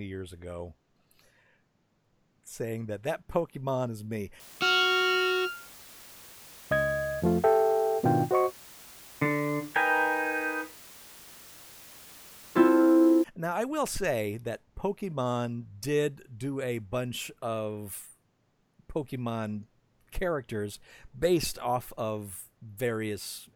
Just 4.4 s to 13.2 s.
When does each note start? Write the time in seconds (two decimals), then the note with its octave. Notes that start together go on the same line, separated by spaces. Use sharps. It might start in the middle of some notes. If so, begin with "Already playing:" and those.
4.62 F#4 F6
6.71 C#2 D#5 G#6
7.22 F2 F3 A3 F4
7.44 G4 A4 E5 G5
8.03 G#2 B2 D#3 D4 F4 G5
8.31 F#4 C5 D#5 C#6
9.21 D3
9.76 D#4 A#4 B4 G5 G#5
12.55 C4 E4 F4 A4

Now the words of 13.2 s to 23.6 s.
Now, I will say that Pokemon did do a bunch of Pokemon characters based off of various